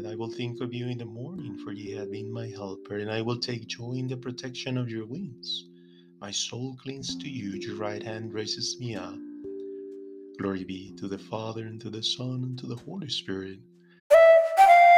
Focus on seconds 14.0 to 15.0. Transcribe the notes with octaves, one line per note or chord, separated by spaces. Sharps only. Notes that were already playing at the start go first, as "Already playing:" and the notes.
D5
E5
G5
F5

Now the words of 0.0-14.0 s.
I will think of you in the morning, for ye have been my helper, and I will take joy in the protection of your wings. My soul clings to you, your right hand raises me up. Glory be to the Father, and to the Son, and to the Holy Spirit,